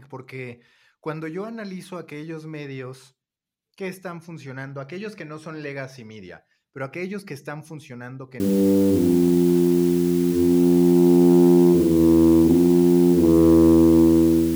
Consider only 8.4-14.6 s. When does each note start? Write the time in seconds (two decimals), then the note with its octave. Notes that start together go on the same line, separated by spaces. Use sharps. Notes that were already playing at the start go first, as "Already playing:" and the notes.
Already playing: G2
8.94 F2
10.34 F2
11.75 E2
12.45 F2
13.15 E2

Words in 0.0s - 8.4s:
Porque cuando yo analizo aquellos medios que están funcionando, aquellos que no son legacy media, pero aquellos que están funcionando, que